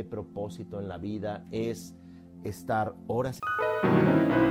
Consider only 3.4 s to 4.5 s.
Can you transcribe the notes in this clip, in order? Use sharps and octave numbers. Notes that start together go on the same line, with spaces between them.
D#6 F#6
A4 B4 D#5
G2 B2 D#3 E3 F#3 A#3
A#3 C4 C#4 D#4 E4
B1 E4 B4 C5